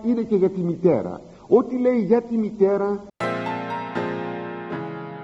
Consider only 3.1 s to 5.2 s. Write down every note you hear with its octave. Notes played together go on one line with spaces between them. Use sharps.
A#2 F3 G#3 C4 E5
A5
A#5
A#2 F3 G#3 C4 A5
C#3 E3 G#3